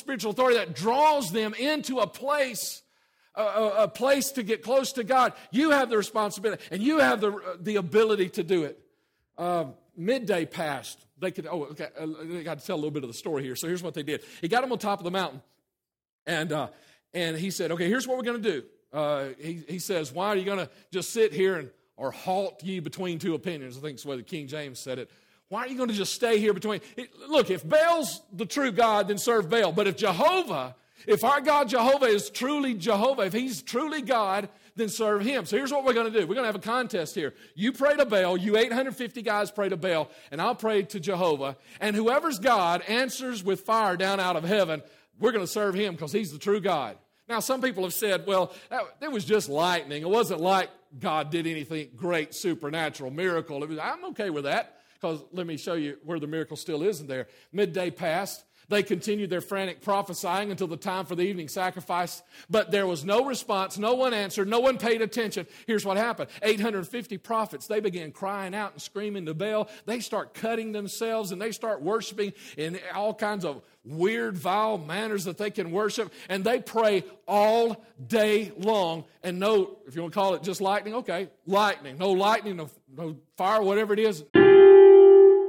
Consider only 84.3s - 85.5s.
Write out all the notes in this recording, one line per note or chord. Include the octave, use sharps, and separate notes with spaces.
F4 G4 G#4